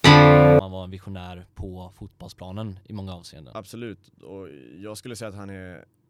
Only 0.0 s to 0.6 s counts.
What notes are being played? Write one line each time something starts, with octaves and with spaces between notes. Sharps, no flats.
F2 D3 F3 B5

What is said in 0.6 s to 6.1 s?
han var en visionär på fotbollsplanen i många avseenden. Absolut, och jag skulle säga att han är